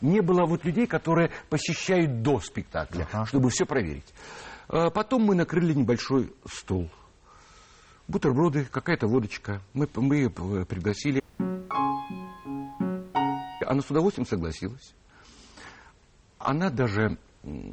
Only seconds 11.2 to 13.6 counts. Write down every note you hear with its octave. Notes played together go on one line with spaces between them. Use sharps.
F#3
C#6
C#3 G#5 C6
F#3
C#3
F#3
C#3 F#5 A#5